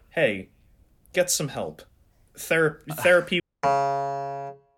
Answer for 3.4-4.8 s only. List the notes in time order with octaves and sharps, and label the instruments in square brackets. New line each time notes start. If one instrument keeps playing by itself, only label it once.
[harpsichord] C#3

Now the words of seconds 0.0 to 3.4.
hey, get some help. Thera- therapy